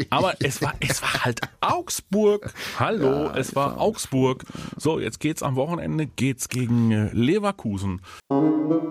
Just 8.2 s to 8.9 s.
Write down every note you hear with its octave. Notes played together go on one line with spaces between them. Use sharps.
C#3
D#3
E3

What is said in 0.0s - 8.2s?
Aber es war, es war halt Augsburg. Hallo, es war Augsburg. So, jetzt geht's am Wochenende, geht's gegen äh, Leverkusen